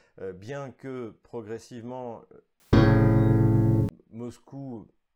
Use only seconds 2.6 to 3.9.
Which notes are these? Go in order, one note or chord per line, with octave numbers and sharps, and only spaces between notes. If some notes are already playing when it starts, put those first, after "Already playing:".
F1 A2 C#3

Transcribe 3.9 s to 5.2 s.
Moscou